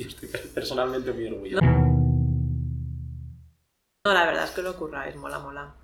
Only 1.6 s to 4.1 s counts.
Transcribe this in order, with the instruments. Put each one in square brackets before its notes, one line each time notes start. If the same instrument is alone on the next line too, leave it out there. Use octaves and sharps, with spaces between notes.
[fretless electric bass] D#2 B2 E3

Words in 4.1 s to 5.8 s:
No, la verdad es que lo curráis, mola, mola.